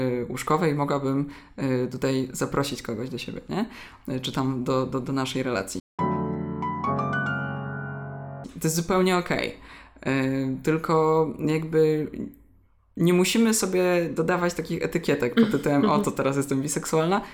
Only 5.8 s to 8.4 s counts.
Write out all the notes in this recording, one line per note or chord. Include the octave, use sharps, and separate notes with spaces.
F2 D3 F#3 A3 B5
B5
F#2 C#3 G#3 B3 C#6
D6
F#6
F6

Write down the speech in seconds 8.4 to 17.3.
To jest zupełnie okej. Y, Tylko jakby nie musimy sobie dodawać takich etykietek pod tytułem o, to teraz jestem biseksualna.